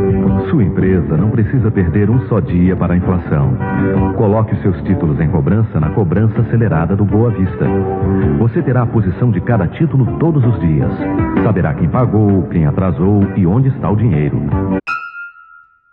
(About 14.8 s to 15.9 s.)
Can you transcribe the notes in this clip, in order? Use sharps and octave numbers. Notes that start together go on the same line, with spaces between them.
E6 F6 D#7 E7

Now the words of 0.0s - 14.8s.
Sua empresa não precisa perder um só dia para a inflação. Coloque os seus títulos em cobrança na cobrança acelerada do Boa Vista. Você terá a posição de cada título todos os dias. Saberá quem pagou, quem atrasou e onde está o dinheiro.